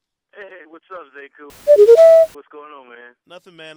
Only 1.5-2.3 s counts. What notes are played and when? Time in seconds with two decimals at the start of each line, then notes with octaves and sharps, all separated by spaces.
1.68 D5
1.77 G#4
1.87 A#4
1.97 E5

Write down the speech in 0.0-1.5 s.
Hey, what's up, Sekou?